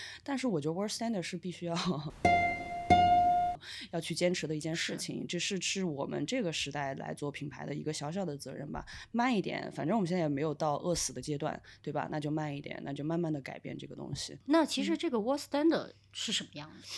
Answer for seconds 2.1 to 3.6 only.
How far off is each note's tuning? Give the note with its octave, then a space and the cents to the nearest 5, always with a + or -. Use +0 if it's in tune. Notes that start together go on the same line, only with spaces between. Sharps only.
F5 +0
F5 +30